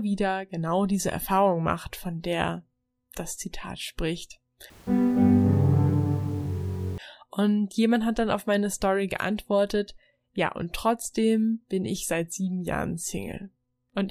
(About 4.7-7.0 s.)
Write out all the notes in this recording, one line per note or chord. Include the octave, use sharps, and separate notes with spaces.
G3 B3
G2 G3 B3
C#3 E3
D3
D3
F#2 C#3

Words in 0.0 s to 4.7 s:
wieder genau diese Erfahrung macht, von der das Zitat spricht.